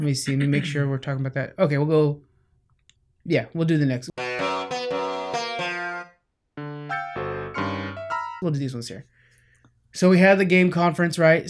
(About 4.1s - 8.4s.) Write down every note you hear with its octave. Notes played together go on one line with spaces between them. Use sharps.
B2
F#2
B3
F#2
A#3
F3
D3
F5 G5 E6 G6 A6 C#7
G1 F#4 A4 C5
G2 D#3 C#4 C6 F6 C#7
E5
A#5 B5 E6 F6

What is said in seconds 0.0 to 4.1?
Let me see. Let me make sure we're talking about that. Okay, we'll go. Yeah, we'll do the next.